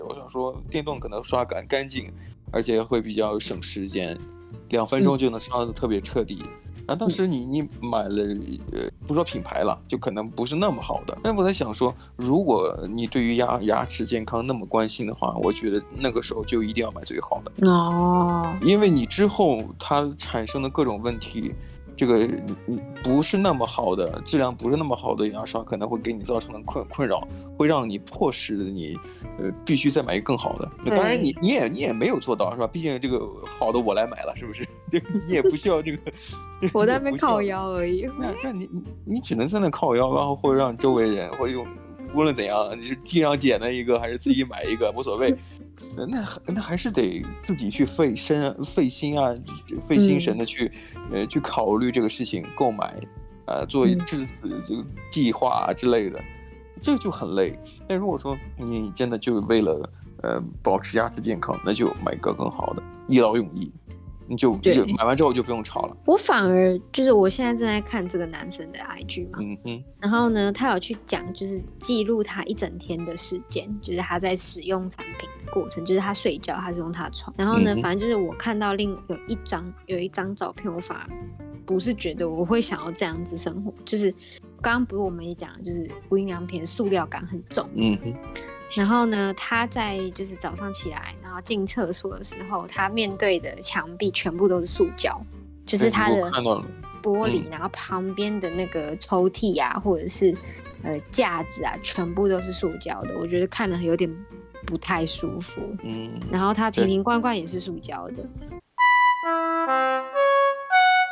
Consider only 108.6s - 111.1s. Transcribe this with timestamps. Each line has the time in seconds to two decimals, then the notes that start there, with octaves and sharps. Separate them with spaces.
108.79 B5
109.25 E4
109.67 C4
110.15 C#5
110.72 F#5